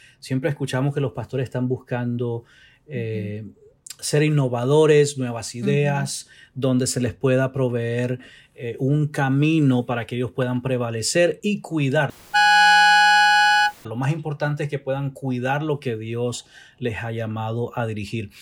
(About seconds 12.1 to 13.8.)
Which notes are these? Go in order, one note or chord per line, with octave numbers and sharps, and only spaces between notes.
G#5 F#6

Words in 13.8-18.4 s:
Lo más importante es que puedan cuidar lo que Dios les ha llamado a dirigir.